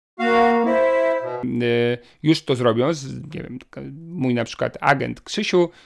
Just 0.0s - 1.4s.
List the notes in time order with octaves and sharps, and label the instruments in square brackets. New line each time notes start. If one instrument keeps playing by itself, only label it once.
[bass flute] A#3 [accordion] F#4 F5
[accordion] E4 [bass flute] C5
[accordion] B2